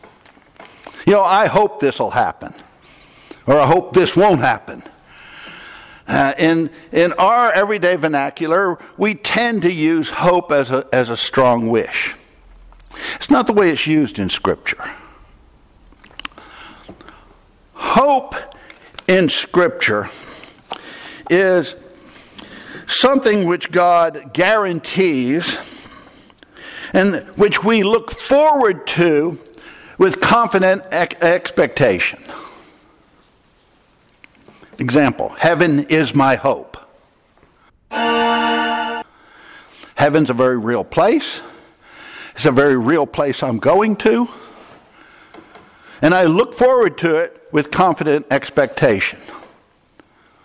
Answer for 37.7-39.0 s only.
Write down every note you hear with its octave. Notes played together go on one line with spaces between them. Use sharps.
A#3 D#4 A5 F6 F#6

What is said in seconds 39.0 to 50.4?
Heaven's a very real place. It's a very real place I'm going to. And I look forward to it with confident expectation.